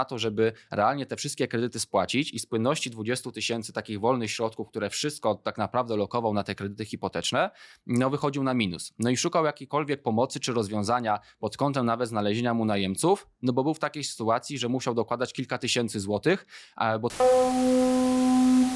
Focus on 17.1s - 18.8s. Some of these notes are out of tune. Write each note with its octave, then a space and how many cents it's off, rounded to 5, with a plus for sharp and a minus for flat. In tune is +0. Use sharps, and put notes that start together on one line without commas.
C4 -45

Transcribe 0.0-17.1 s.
to, żeby realnie te wszystkie kredyty spłacić i z płynności 20 tysięcy takich wolnych środków, które wszystko tak naprawdę lokował na te kredyty hipoteczne, no wychodził na minus. No i szukał jakiejkolwiek pomocy czy rozwiązania pod kątem nawet znalezienia mu najemców, no bo był w takiej sytuacji, że musiał dokładać kilka tysięcy złotych, bo